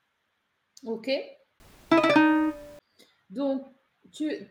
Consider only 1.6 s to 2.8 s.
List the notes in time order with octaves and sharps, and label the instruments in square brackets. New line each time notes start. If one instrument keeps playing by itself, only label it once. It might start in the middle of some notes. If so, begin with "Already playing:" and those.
[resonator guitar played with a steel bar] E4
D#5
E4
D5
D#4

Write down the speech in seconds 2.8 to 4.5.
Donc, tu,